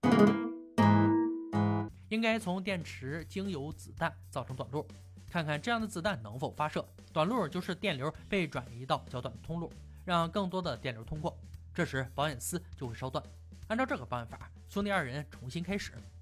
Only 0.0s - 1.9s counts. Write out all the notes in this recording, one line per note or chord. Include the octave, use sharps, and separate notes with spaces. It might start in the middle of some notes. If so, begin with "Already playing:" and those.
D#2 C#3 E3 B3
A#3
G#3
A#3
G#2 E3 A#3
G#2 E3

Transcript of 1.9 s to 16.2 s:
应该从电池经由子弹造成短路。看看这样的子弹能否发射，短路就是电流被转移到较短的通路，让更多的电流通过，这时保险丝就会烧断。按照这个办法，兄弟二人重新开始。